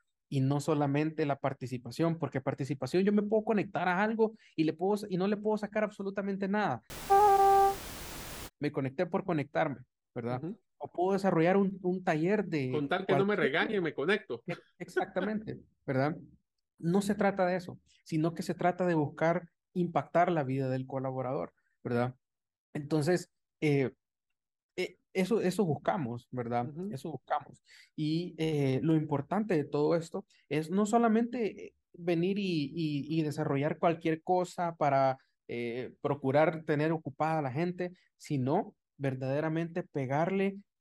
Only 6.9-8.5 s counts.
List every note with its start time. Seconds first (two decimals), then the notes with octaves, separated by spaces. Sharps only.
7.10 G4
7.20 G#4
7.28 G4
7.38 G4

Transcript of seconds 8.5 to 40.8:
Me conecté por conectarme, ¿verdad? O puedo desarrollar un, un taller de... Con tal que no me regañe, me conecto. Exactamente, ¿verdad? No se trata de eso, sino que se trata de buscar impactar la vida del colaborador, ¿verdad? Entonces, eh, eh, eso, eso buscamos, ¿verdad? Eso buscamos. Y eh, lo importante de todo esto es no solamente venir y, y, desarrollar cualquier cosa para procurar tener ocupada a la gente, sino verdaderamente pegarle